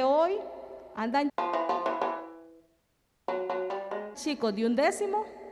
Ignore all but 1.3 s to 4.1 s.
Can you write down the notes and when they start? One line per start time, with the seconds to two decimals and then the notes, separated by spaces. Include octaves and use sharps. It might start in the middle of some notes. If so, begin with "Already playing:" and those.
1.38 F3
1.53 E3
1.69 F3
1.86 E3
2.02 E3
3.28 F#3
3.50 F#3
3.70 G3
3.91 G#3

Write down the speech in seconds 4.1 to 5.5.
chicos de un décimo